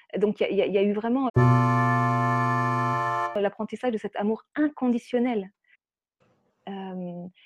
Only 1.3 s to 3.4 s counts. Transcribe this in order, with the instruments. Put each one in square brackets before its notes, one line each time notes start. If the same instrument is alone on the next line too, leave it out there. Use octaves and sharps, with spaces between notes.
[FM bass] B2 [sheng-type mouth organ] F4 A4 D5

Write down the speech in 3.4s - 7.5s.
l'apprentissage de cet amour inconditionnel. Euh,